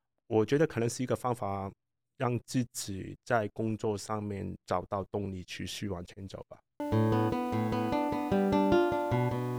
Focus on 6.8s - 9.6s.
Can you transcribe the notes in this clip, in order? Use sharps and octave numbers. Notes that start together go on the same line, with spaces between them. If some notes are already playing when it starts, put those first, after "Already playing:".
Already playing: D4
A2
B3
B3
A2
B3
D4
B3
G3
D4
F4
D4
B2
B2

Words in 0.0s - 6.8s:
我觉得可能是一个方法。让自己在工作上面找到动力，持续往前走吧。